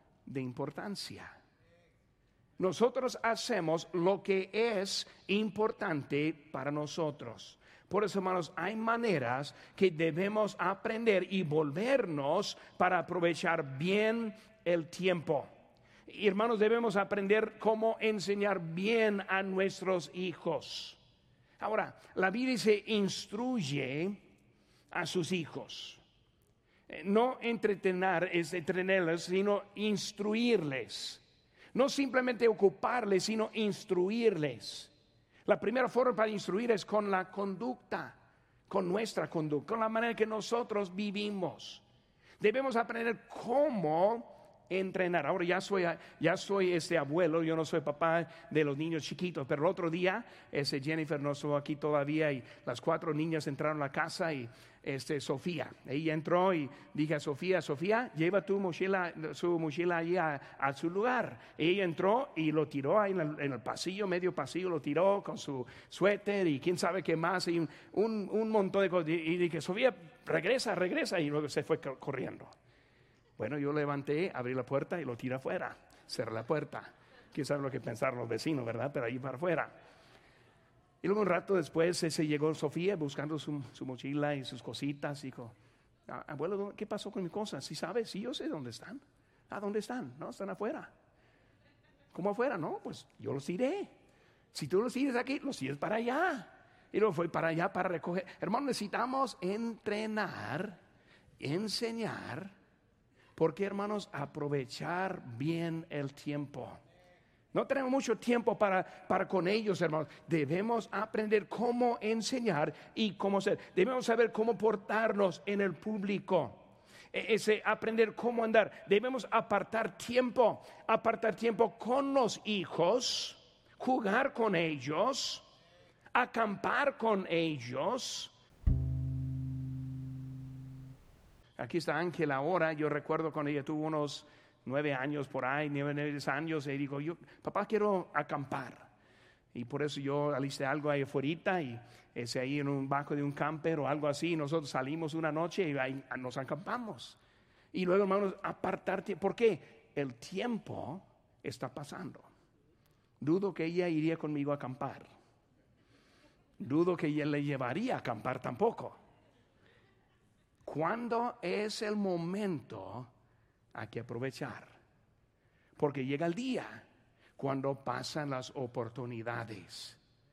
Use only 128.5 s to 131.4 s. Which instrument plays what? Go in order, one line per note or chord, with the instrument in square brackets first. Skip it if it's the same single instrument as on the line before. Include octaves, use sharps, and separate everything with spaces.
[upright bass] D#2 C3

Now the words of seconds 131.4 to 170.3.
Aquí está Ángel ahora. Yo recuerdo cuando ella tuvo unos nueve años por ahí, nueve, años, y digo, yo, papá, quiero acampar. Y por eso yo alisté algo ahí afuera y ese ahí en un bajo de un camper o algo así. Nosotros salimos una noche y ahí nos acampamos. Y luego, hermanos, apartarte. ¿Por qué? El tiempo está pasando. Dudo que ella iría conmigo a acampar. Dudo que ella le llevaría a acampar tampoco. ¿Cuándo es el momento hay que aprovechar. Porque llega el día cuando pasan las oportunidades.